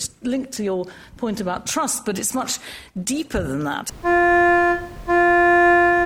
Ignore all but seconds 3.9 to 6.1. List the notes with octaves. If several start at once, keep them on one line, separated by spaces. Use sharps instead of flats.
F4
F4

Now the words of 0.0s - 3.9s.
It's linked to your point about trust, but it's much deeper than that.